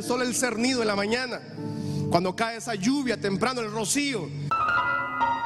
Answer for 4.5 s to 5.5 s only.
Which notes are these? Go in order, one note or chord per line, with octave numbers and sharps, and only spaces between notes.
E6
D#6
F6
B5
A#5